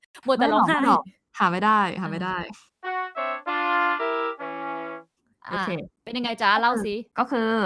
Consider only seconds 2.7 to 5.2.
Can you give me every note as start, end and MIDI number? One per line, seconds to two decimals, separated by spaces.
2.84 3.07 66
3.16 3.36 60
3.16 3.36 62
3.16 3.36 73
3.16 3.36 76
3.47 3.95 62
3.47 3.95 65
4.00 4.30 64
4.00 4.30 67
4.00 4.30 70
4.00 4.30 76
4.39 4.96 52
4.39 4.96 61